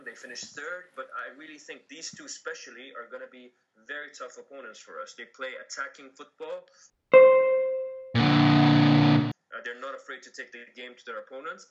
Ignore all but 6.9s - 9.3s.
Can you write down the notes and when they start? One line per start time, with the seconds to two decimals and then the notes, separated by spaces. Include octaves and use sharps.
7.14 C5
8.15 A#2 D3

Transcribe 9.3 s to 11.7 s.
Uh, they're not afraid to take the game to their opponents.